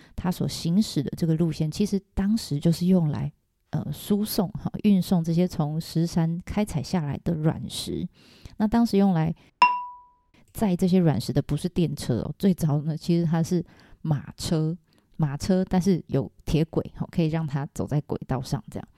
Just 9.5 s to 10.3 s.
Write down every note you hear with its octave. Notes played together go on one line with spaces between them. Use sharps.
B5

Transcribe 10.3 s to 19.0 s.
载这些软石的不是电车哦，最早呢，其实它是马车，马车，但是有铁轨哈，可以让它走在轨道上这样。